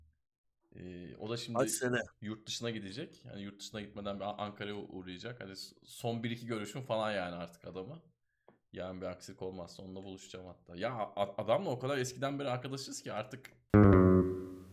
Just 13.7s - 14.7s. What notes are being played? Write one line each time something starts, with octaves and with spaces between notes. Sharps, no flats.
G#2
G2
F#2